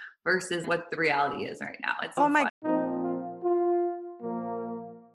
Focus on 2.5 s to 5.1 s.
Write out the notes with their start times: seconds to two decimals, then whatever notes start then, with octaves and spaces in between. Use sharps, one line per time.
2.63 A#2 F3 C4 D#4
3.02 F4
3.42 F4
4.20 A#2 F3 A#3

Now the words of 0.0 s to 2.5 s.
versus what the reality is right now. It's so oh my fun.